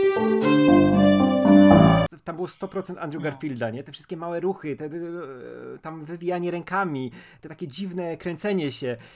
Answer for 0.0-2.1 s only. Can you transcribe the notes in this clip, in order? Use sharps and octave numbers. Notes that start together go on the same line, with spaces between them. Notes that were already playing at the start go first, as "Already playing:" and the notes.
Already playing: G4
A3
D3 C5
G1
G2 D5
C4
G2 D5
A1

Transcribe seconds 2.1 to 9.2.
tam było 100% Andrew no. Garfielda, nie? Te wszystkie małe ruchy, te, te, tam wywijanie rękami, te takie dziwne kręcenie się.